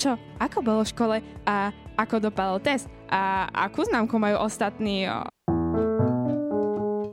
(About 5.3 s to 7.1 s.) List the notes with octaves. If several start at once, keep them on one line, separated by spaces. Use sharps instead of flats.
E2
A3
B2
D4
G#3
G#3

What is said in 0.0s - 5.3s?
čo, ako bolo v škole a ako dopadol test a akú známku majú ostatní.